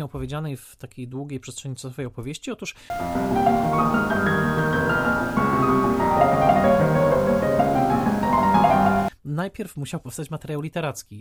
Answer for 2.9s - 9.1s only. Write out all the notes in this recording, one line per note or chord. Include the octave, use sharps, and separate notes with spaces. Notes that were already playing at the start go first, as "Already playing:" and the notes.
Already playing: F5
F2
C2
A#2 G5
D#2 F5
D#3
C#6
A#1 D#6
G#2 F6
G2 G6
D#3 G#6
D#2
D#3 G6
F1 G6
F2 F6
A#1 F6
A#2
C#2 C#6
C3 C#6
D#6
C2 C#6
A#2
F2 A#5
G5
C#3 D#5 F5
G#1 D#5
G5
G2 F5
D#5
D#2 C#5
D#3 C5
G1 C#5
G2 C5
D#2 C#5
C#3 D#5
C#2 F5
C3 G5
A#1 G#5
G#2 G#5
G1 A#5
G2 C6
A#5
G#1 G#5
F5
G2 G5
F5